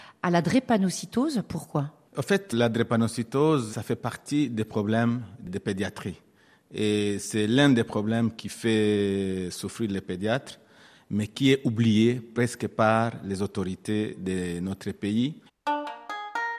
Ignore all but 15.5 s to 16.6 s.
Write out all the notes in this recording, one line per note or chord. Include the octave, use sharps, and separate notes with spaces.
D4
A#3
G#4
A#4